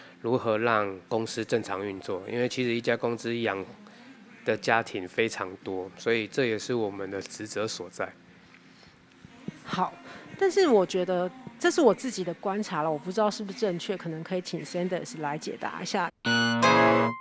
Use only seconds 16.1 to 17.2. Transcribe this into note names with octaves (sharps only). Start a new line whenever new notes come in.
A#2 F#6
C#3 E3 G#4 C5 C6